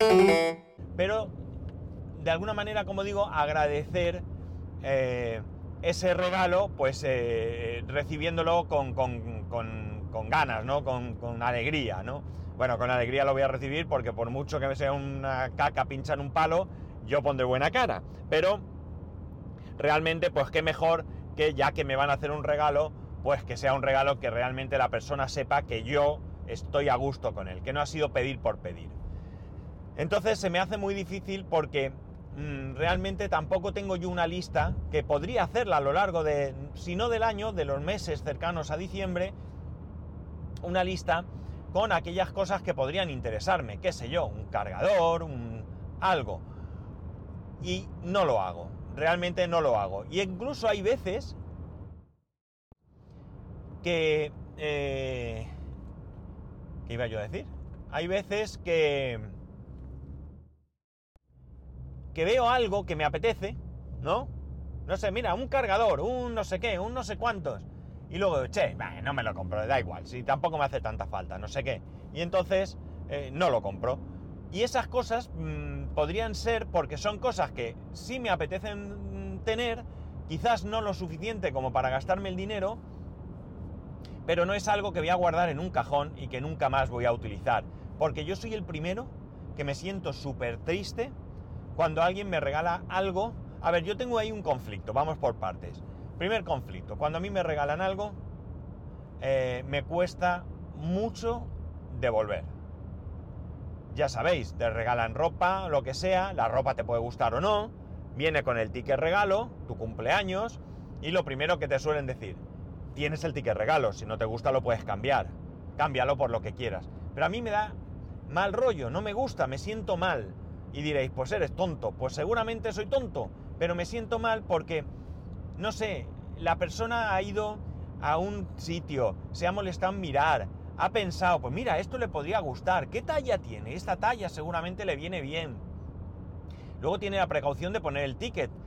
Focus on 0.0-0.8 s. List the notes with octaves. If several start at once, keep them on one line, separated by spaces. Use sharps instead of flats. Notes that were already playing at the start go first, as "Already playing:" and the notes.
A3
F#3
G3
E3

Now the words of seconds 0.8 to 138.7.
pero de alguna manera, como digo, agradecer eh, ese regalo, pues eh, recibiéndolo con, ganas, ¿no? Con, con alegría, ¿no? Bueno, con alegría lo voy a recibir porque por mucho que me sea una caca pincha en un palo, yo pondré buena cara. Pero realmente, pues qué mejor que ya que me van a hacer un regalo, pues que sea un regalo que realmente la persona sepa que yo estoy a gusto con él, que no ha sido pedir por pedir. Entonces se me hace muy difícil porque mm, realmente tampoco tengo yo una lista que podría hacerla a lo largo de, si no del año, de los meses cercanos a diciembre, una lista con aquellas cosas que podrían interesarme, qué sé yo, un cargador, un algo. Y no lo hago, realmente no lo hago. Y incluso hay veces que... Eh, ¿Qué iba yo a decir? Hay veces que... que veo algo que me apetece, ¿no? No sé, mira, un cargador, un no sé qué, un no sé cuántos y luego, che, no me lo compro, da igual, si tampoco me hace tanta falta, no sé qué. Y entonces eh, no lo compro. Y esas cosas mm, podrían ser porque son cosas que sí me apetecen tener, quizás no lo suficiente como para gastarme el dinero, pero no es algo que voy a guardar en un cajón y que nunca más voy a utilizar. Porque yo soy el primero que me siento súper triste cuando alguien me regala algo. A ver, yo tengo ahí un conflicto, vamos por partes. Primer conflicto, cuando a mí me regalan algo, eh, me cuesta mucho devolver. Ya sabéis, te regalan ropa, lo que sea, la ropa te puede gustar o no, viene con el ticket regalo, tu cumpleaños, y lo primero que te suelen decir, tienes el ticket regalo, si no te gusta lo puedes cambiar, cámbialo por lo que quieras. Pero a mí me da mal rollo, no me gusta, me siento mal. Y diréis, pues eres tonto, pues seguramente soy tonto, pero me siento mal porque no sé, la persona ha ido a un sitio, se ha molestado en mirar, ha pensado, pues mira, esto le podría gustar, ¿qué talla tiene? Esta talla seguramente le viene bien. Luego tiene la precaución de poner el ticket,